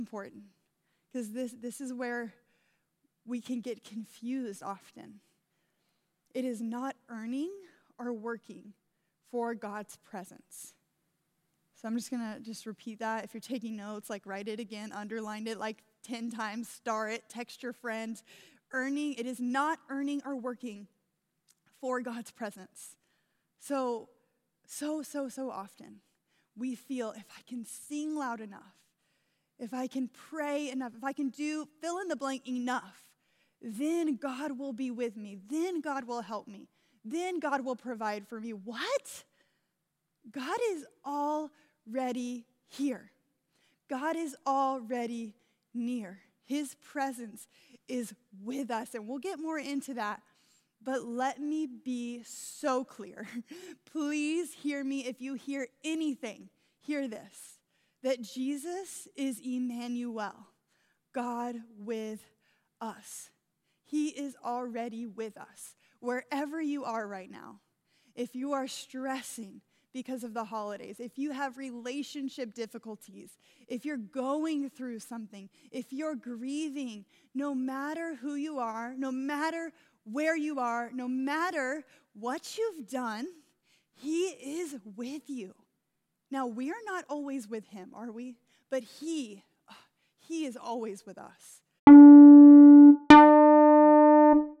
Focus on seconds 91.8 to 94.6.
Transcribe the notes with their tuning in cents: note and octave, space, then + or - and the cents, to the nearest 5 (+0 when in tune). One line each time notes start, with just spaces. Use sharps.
D4 -25
D4 +40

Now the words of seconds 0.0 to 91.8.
important because this, this is where we can get confused often. It is not earning or working for God's presence. So I'm just to just repeat that. If you're taking notes, like write it again, underline it like 10 times, star it, text your friend. Earning, it is not earning or working for God's presence. So, so, so, so often we feel if I can sing loud enough, if I can pray enough, if I can do fill in the blank enough, then God will be with me. Then God will help me. Then God will provide for me. What? God is already here. God is already near. His presence is with us. And we'll get more into that. But let me be so clear. Please hear me. If you hear anything, hear this that Jesus is Emmanuel, God with us. He is already with us, wherever you are right now. If you are stressing, because of the holidays, if you have relationship difficulties, if you're going through something, if you're grieving, no matter who you are, no matter where you are, no matter what you've done, He is with you. Now, we are not always with Him, are we? But He, He is always with us.